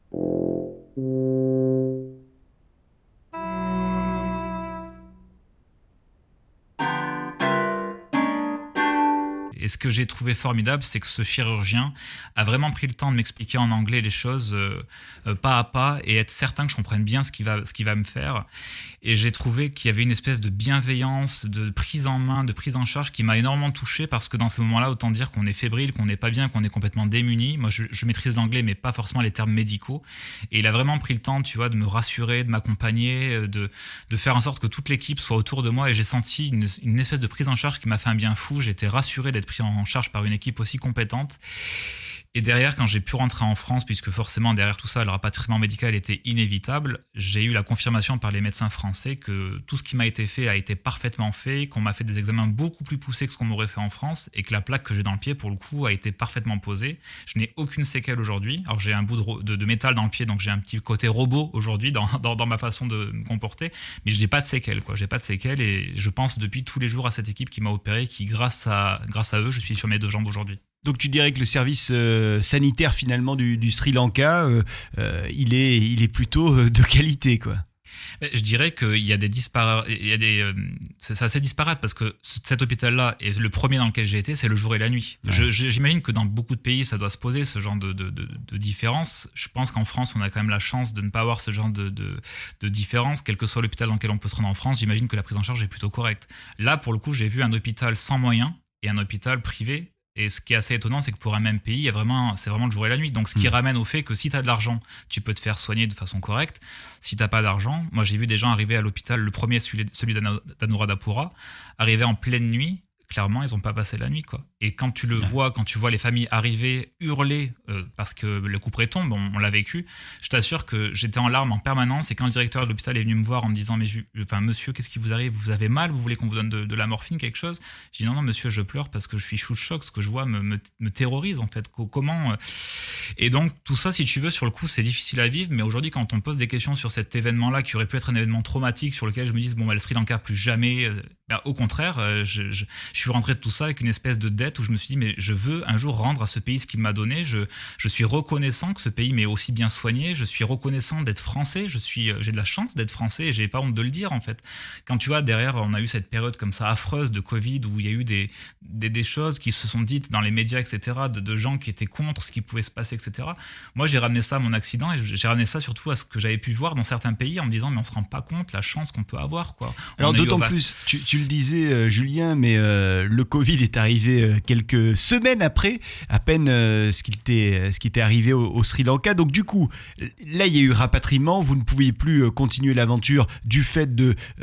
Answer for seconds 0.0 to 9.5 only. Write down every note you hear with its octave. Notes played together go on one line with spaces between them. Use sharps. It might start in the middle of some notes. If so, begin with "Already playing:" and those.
F1
C3
B1 F#3 E4
D3 F3 B3 C#4 G4 A#5
C#3 G3 F4 A#4 B4 E5
G#3 A#3 C#4 D4
A3 D4 F#4 G4 B4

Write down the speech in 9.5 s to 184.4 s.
Et ce que j'ai trouvé formidable, c'est que ce chirurgien a vraiment pris le temps de m'expliquer en anglais les choses euh, euh, pas à pas et être certain que je comprenne bien ce qu'il va, ce va me faire. Et j'ai trouvé qu'il y avait une espèce de bienveillance, de prise en main, de prise en charge qui m'a énormément touché parce que dans ces moments-là, autant dire qu'on est fébrile, qu'on n'est pas bien, qu'on est complètement démuni. Moi, je, je maîtrise l'anglais, mais pas forcément les termes médicaux. Et il a vraiment pris le temps, tu vois, de me rassurer, de m'accompagner, euh, de, faire en sorte que toute l'équipe soit autour de moi. Et j'ai senti une, une espèce de prise en charge qui m'a fait un bien fou. J'étais rassuré d'être pris en charge par une équipe aussi compétente. Et derrière, quand j'ai pu rentrer en France, puisque forcément derrière tout ça, le rapatriement médical était inévitable, j'ai eu la confirmation par les médecins français que tout ce qui m'a été fait a été parfaitement fait, qu'on m'a fait des examens beaucoup plus poussés que ce qu'on m'aurait fait en France, et que la plaque que j'ai dans le pied, pour le coup, a été parfaitement posée. Je n'ai aucune séquelle aujourd'hui. Alors j'ai un bout de, métal dans le pied, donc j'ai un petit côté robot aujourd'hui dans, ma façon de me comporter, mais je n'ai pas de séquelles, quoi. J'ai pas de séquelles, et je pense depuis tous les jours à cette équipe qui m'a opéré, qui grâce à eux, je suis sur mes deux jambes aujourd'hui. Donc tu dirais que le service euh, sanitaire finalement du, du Sri Lanka, euh, euh, il est, il est plutôt de qualité quoi. Je dirais qu'il y a des disparates, c'est assez disparate parce que ce- cet hôpital-là est le premier dans lequel j'ai été, c'est le jour et la nuit. Ouais. J'imagine que dans beaucoup de pays, ça doit se poser ce genre de, de, de, de différence. Je pense qu'en France, on a quand même la chance de ne pas avoir ce genre de différence, quel que soit l'hôpital dans lequel on peut se rendre en France. J'imagine que la prise en charge est plutôt correcte. Là, pour le coup, j'ai vu un hôpital sans moyens et un hôpital privé. Et ce qui est assez étonnant, c'est que pour un même pays, il y a vraiment, c'est vraiment le jour et la nuit. Donc, ce qui Mm. ramène au fait que si tu as de l'argent, tu peux te faire soigner de façon correcte. Si t'as pas d'argent, moi j'ai vu des gens arriver à l'hôpital, le premier celui, d'Anuradhapura, arriver en pleine nuit. Clairement, ils ont pas passé la nuit, quoi. Et quand tu le Ouais. vois, quand tu vois les familles arriver, hurler euh, parce que le coup près tombe, on, on l'a vécu. Je t'assure que j'étais en larmes en permanence. Et quand le directeur de l'hôpital est venu me voir en me disant, mais je- enfin, monsieur, qu'est-ce qui vous arrive? Vous avez mal? Vous voulez qu'on vous donne de, de la morphine, quelque chose? J'ai dit non, non, monsieur, je pleure parce que je suis sous le choc. Ce que je vois me, me, me terrorise en fait. Co- Comment euh, Et donc tout ça, si tu veux, sur le coup, c'est difficile à vivre. Mais aujourd'hui, quand on pose des questions sur cet événement-là, qui aurait pu être un événement traumatique, sur lequel je me dis bon, bah, le Sri Lanka plus jamais. Euh, bah, au contraire, euh, je, je, suis rentré de tout ça avec une espèce de dette où je me suis dit mais je veux un jour rendre à ce pays ce qu'il m'a donné. Je, je suis reconnaissant que ce pays m'ait aussi bien soigné. Je suis reconnaissant d'être français. Je suis, j'ai de la chance d'être français et j'ai pas honte de le dire en fait. Quand tu vois derrière, on a eu cette période comme ça affreuse de Covid où il y a eu des, des, des choses qui se sont dites dans les médias, etc., de gens qui étaient contre ce qui pouvait se passer, etc. Moi, j'ai ramené ça à mon accident et j'ai ramené ça surtout à ce que j'avais pu voir dans certains pays en me disant, mais on se rend pas compte la chance qu'on peut avoir, quoi. Alors, d'autant plus, tu, tu, le disais, euh, Julien, mais euh, le Covid est arrivé euh, quelques semaines après, à peine euh, ce qui était, arrivé au, au, Sri Lanka. Donc, du coup, là, il y a eu rapatriement. Vous ne pouviez plus continuer l'aventure du fait de